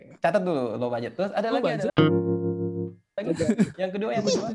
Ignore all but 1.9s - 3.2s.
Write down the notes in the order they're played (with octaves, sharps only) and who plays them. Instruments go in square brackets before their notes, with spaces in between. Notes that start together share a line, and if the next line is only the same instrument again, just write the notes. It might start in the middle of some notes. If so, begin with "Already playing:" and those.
[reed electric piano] G#2 F3 C#4 F4 A#4 [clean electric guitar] D#3